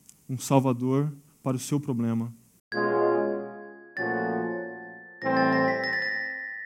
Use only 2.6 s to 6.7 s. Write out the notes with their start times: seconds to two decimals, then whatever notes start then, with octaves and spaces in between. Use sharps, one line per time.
2.72 B2 G#3 C#4 F4 G#6
3.97 A#2 F3 A3 C#4 F#4 A6
5.21 A2 E3 G3 C4 A#6
5.37 A6
5.53 A#6
5.68 B6
5.84 A#6
5.93 A6
6.02 A#6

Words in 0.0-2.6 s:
um salvador para o seu problema,